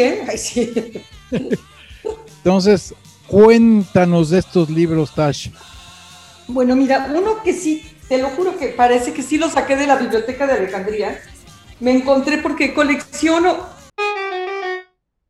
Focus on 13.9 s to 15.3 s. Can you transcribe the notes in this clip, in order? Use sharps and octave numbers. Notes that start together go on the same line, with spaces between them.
G#4
G4
F#4
G4
F#4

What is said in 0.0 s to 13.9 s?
¿eh? Ay, sí. Entonces, cuéntanos de estos libros, Tash. Bueno, mira, uno que sí, te lo juro que parece que sí lo saqué de la biblioteca de Alejandría. Me encontré porque colecciono,